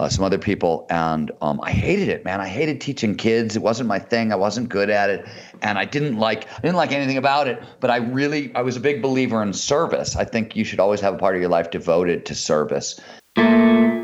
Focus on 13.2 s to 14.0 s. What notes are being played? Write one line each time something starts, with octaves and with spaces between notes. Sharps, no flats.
A#2 A3